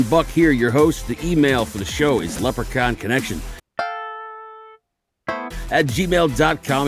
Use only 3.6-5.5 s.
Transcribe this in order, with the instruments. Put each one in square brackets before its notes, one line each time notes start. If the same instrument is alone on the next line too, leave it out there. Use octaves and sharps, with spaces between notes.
[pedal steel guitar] A4 [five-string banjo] F5 G5
[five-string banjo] A3 C5 [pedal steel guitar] B3 E4